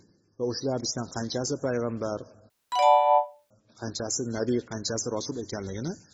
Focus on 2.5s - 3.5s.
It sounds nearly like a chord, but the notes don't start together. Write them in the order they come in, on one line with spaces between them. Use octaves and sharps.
B5 F#5 D5 A5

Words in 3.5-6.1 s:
qanchasi nabiy qanchasi rasul ekanligini